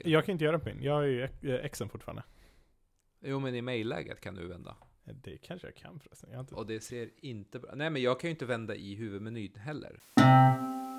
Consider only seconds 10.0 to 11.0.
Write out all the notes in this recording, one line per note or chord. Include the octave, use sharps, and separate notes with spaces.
C3 C4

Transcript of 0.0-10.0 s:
Jag kan inte göra på min. Jag har ju Xen fortfarande. Jo, men i mailläget kan du vända. Det kanske jag kan förresten. Jag inte... Och det ser inte bra Nej, men jag kan ju inte vända i huvudmenyn heller,